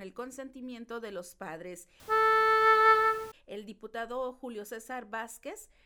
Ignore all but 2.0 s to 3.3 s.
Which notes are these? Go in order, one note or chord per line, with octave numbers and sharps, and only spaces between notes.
A4